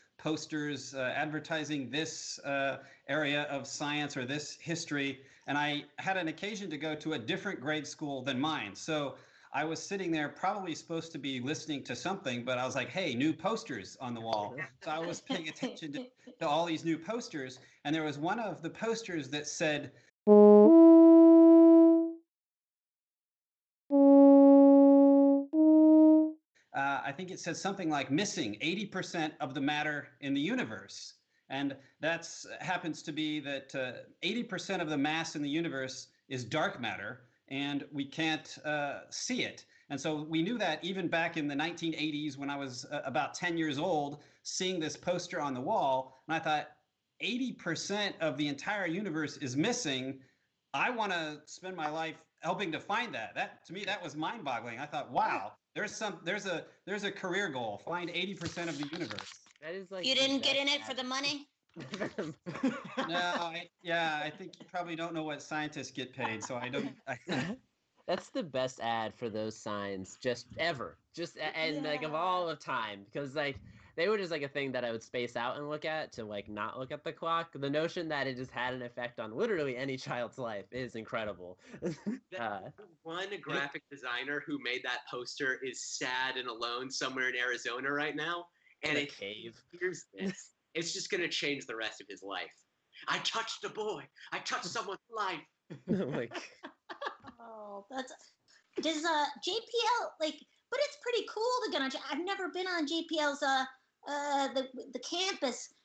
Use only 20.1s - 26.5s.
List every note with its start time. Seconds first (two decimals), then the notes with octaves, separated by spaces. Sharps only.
20.28 G#3
20.68 E4
23.93 C#4
25.55 D#4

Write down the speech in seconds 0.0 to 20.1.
posters uh, advertising this uh, area of science or this history. And I had an occasion to go to a different grade school than mine, so I was sitting there, probably supposed to be listening to something, but I was like, "Hey, new posters on the wall!" So I was paying attention to, to all these new posters, and there was one of the posters that said